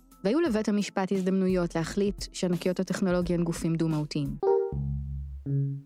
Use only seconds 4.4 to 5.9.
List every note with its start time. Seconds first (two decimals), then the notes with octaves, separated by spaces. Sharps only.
4.43 G4 A#4
4.72 C#2
5.46 C#3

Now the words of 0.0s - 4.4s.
והיו לבית המשפט הזדמנויות להחליט שענקיות הטכנולוגיה הן גופים דו-מהותיים.